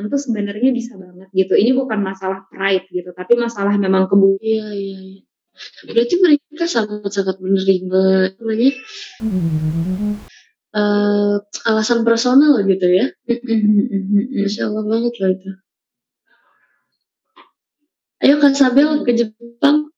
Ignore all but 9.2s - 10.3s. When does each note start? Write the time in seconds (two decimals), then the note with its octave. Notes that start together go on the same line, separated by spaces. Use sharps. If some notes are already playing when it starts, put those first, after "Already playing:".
9.21 A3
9.31 F#3
9.40 E3
9.50 D#3
9.60 D#3
9.73 E3
9.85 F#3
9.98 G#3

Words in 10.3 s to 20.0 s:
eh, alasan personal gitu ya. Masya Allah banget loh itu. Ayo Kak Sabel ke Jepang